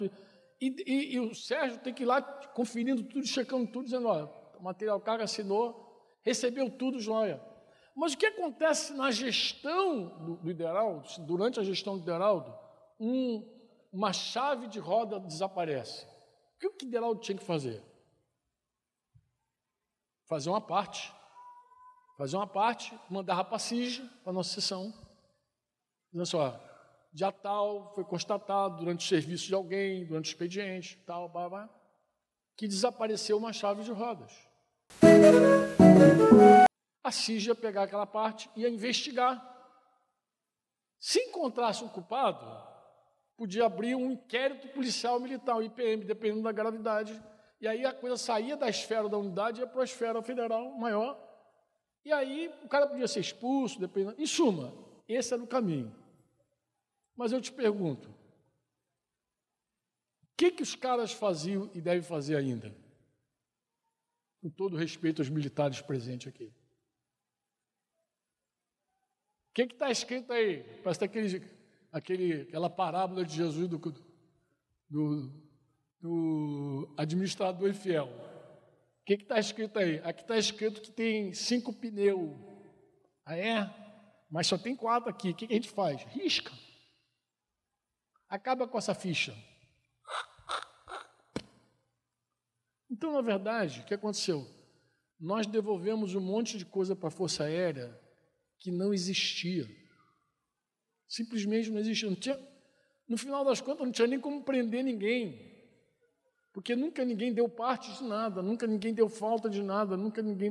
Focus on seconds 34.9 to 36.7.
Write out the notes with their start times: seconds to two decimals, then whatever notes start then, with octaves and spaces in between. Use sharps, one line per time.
35.03 E3 G#3 E5
35.22 D#5
35.32 B4
35.42 C#5
35.79 D#3 F#3 E5
35.95 D#3 C#5 D#5
36.05 E3
36.18 A4
36.31 G#3 B3
36.37 F#5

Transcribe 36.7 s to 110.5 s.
A CIG ia pegar aquela parte e ia investigar. Se encontrasse um culpado, podia abrir um inquérito policial militar, o IPM, dependendo da gravidade. E aí a coisa saía da esfera da unidade e ia para a esfera federal maior. E aí o cara podia ser expulso, dependendo. Em suma, esse era o caminho. Mas eu te pergunto, que, que os caras faziam e devem fazer ainda? Com todo respeito aos militares presentes aqui. O que está escrito aí? Parece aquele, aquele, aquela parábola de Jesus do, do, do administrador infiel. O que está escrito aí? Aqui está escrito que tem cinco pneus. Ah, é? Mas só tem quatro aqui. O que, que a gente faz? Risca. Acaba com essa ficha. Então, na verdade, o que aconteceu? Nós devolvemos um monte de coisa para a Força Aérea que não existia. Simplesmente não existia. Não tinha, no final das contas, não tinha nem como prender ninguém. Porque nunca ninguém deu parte de nada, nunca ninguém deu falta de nada, nunca ninguém